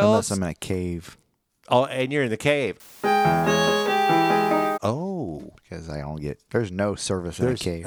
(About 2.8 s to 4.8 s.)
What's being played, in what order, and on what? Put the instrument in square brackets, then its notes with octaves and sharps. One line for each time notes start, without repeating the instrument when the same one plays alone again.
[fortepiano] G#3 [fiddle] G5
[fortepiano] E2
[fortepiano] G#3 [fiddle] C#5
[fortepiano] G#3
[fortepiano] G#3 [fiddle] G4
[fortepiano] E3
G#3
D#4